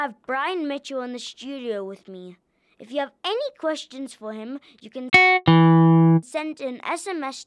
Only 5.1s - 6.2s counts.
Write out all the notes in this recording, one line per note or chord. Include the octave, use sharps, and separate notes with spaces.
F#4
E3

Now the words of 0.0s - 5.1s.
have Brian Mitchell in the studio with me. If you have any questions for him, you can